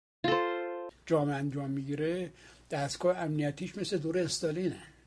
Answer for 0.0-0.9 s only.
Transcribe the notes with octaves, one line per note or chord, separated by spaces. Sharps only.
F4 A4 C5